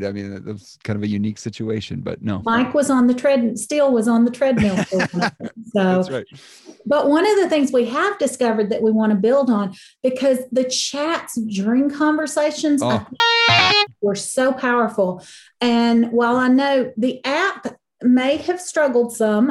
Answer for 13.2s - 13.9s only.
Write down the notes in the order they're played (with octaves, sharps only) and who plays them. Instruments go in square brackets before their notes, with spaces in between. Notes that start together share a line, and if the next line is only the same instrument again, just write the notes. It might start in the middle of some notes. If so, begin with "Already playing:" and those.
Already playing: [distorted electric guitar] A#4
F4
F#4
G#4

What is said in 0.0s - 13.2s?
I mean, was kind of a unique situation, but no. Mike was on the tread. still was on the treadmill. so, That's right. But one of the things we have discovered that we want to build on because the chats during conversations oh.